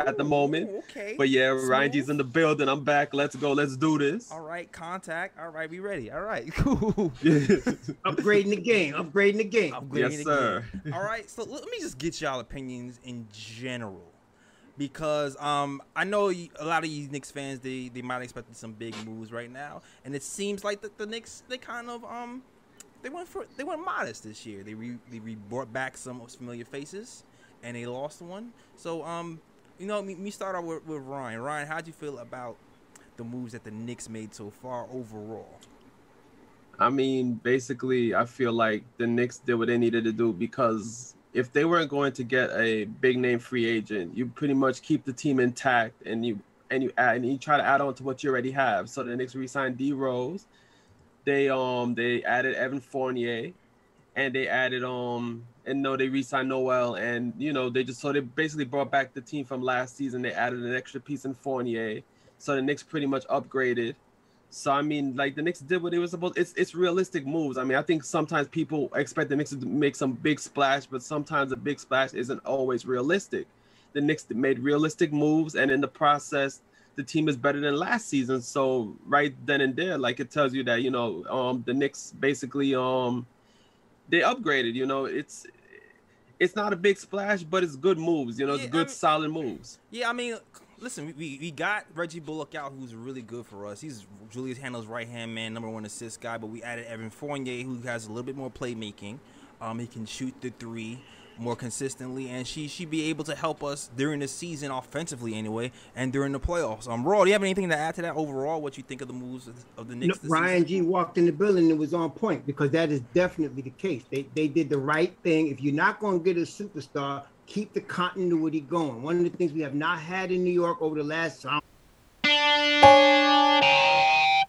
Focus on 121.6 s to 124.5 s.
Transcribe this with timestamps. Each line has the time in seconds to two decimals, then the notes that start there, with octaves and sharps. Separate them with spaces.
122.24 D4
122.82 C#5 G#5
123.62 G5 A#5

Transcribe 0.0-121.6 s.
at the moment. Ooh, Okay. But yeah, Ryan G's in the building. I'm back. Let's go. Let's do this. All right, contact. All right, we ready. All right, cool. Upgrading the game. Upgrading the game. I'm Yes, grading sir. again. All right, so let me just get y'all opinions in general, because um I know a lot of these Knicks fans they they might expect some big moves right now, and it seems like the, the Knicks they kind of um they went for they went modest this year. They re, they re brought back some familiar faces, and they lost one. So um you know me, me start out with, with Ryan. Ryan, how'd you feel about the moves that the Knicks made so far overall? I mean, basically, I feel like the Knicks did what they needed to do because if they weren't going to get a big name free agent, you pretty much keep the team intact and you and you add and you try to add on to what you already have. So the Knicks re-signed D Rose. They um they added Evan Fournier, and they added um and no they re-signed Noel and you know they just so they basically brought back the team from last season. They added an extra piece in Fournier, so the Knicks pretty much upgraded. So I mean, like the Knicks did what they were supposed. It's it's realistic moves. I mean, I think sometimes people expect the Knicks to make some big splash, but sometimes a big splash isn't always realistic. The Knicks made realistic moves, and in the process, the team is better than last season. So right then and there, like it tells you that you know um, the Knicks basically um they upgraded. You know, it's it's not a big splash, but it's good moves. You know, it's Yeah, I good mean- solid moves. Yeah, I mean, listen, we- we, we got Reggie Bullock out, who's really good for us. He's Julius Randle's right hand man, number one assist guy. But we added Evan Fournier, who has a little bit more playmaking. Um, he can shoot the three more consistently, and she she be able to help us during the season offensively anyway, and during the playoffs. Um, Raw, do you have anything to add to that overall? What you think of the moves of the No, Knicks? this Ryan season? G walked in the building and was on point because that is definitely the case. They they did the right thing. If you're not going to get a superstar, keep the continuity going. One of the things we have not had in New York over the last I